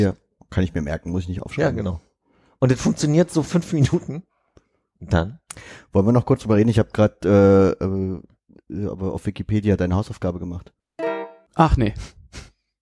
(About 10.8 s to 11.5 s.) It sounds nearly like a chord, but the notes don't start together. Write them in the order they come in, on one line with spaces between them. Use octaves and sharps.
E4 A#4 G3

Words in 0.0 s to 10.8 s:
Dir, kann ich mir merken, muss ich nicht ja, aufschreiben. genau. Und das funktioniert so fünf Minuten. Und dann? Wollen wir noch kurz drüber reden? Ich habe gerade äh, äh, aber auf Wikipedia deine Hausaufgabe gemacht.